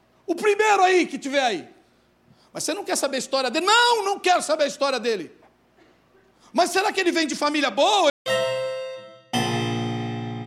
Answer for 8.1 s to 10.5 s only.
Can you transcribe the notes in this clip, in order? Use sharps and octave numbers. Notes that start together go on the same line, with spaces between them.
C5 E5 A#5
A#1 C#3 A5 B5 C6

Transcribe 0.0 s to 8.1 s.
O primeiro aí que tiver aí. Mas você não quer saber a história dele? Não, não quero saber a história dele. Mas será que ele vem de família boa?